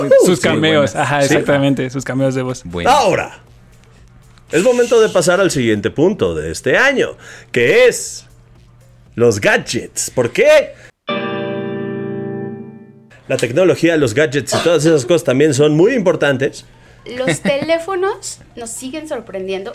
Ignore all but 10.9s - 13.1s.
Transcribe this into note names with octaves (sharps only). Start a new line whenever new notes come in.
C#2 A2 G3 A#3 D5